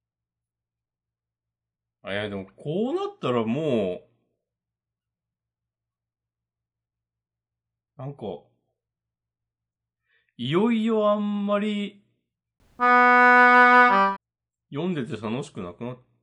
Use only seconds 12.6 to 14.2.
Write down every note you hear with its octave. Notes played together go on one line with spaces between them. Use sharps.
B3
G3